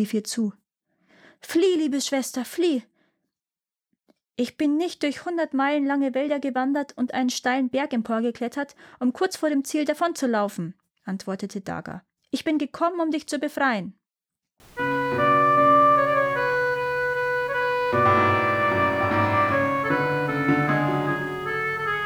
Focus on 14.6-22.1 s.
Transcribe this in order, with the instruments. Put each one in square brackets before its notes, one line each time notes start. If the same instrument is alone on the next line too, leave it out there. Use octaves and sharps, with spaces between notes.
[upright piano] C#3 [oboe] B4
[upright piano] B2
[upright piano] C#3 [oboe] D5
[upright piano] C#3 [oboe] D5
[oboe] C#5
D5
C#5
B4
B4
B4
C#5
B4
[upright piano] B2 [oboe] D5
[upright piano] A2
G#2
A2
F#2
A2
G#2
[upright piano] C#3 [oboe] C#5
[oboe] A4
[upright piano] D3 [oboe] B4
[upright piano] C#3 [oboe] A4
[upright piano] D3
[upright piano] G#3 [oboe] G#4
[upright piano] F#3
[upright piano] F#3 [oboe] G#4
[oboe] A4
A4
G#4